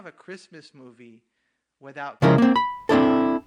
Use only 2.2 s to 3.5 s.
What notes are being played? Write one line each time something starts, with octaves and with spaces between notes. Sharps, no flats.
C#3 F3 G#3 C#4 E4 A#4
A#3 C4
B5
C4 D4 E4 A4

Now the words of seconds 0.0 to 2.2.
a Christmas movie without